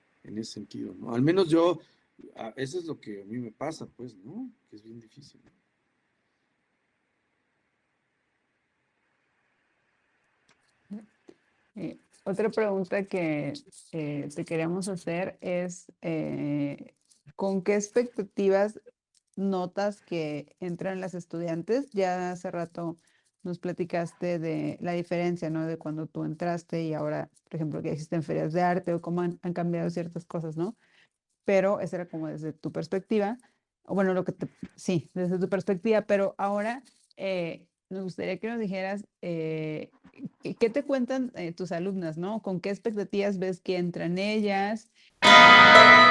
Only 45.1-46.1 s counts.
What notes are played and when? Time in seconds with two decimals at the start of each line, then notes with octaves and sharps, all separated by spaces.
45.24 B3 D#4 D#5 F5 B5
45.75 E5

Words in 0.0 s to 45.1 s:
en ese sentido, ¿no? Al menos yo, eso es lo que a mí me pasa, pues, ¿no? Que es bien difícil. Eh, otra pregunta que eh, te queríamos hacer es, eh, ¿con qué expectativas notas que entran las estudiantes? Ya hace rato nos platicaste de la diferencia, ¿no? De cuando tú entraste y ahora, por ejemplo, que existen ferias de arte o cómo han, cambiado ciertas cosas, ¿no? Pero esa era como desde tu perspectiva, o bueno, lo que sí, desde tu perspectiva, pero ahora eh, nos gustaría que nos dijeras eh, qué te cuentan eh, tus alumnas, ¿no? ¿Con qué expectativas ves que entran ellas?